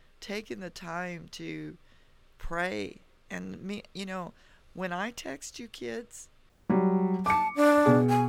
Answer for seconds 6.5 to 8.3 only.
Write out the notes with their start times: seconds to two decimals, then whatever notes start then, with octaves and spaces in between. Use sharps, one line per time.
6.69 F#3 G3
7.26 A5 D6 C#7
7.56 D4
7.86 B2 G#4
8.09 G#5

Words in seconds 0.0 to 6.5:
taking the time to pray. And me, you know, when I text you kids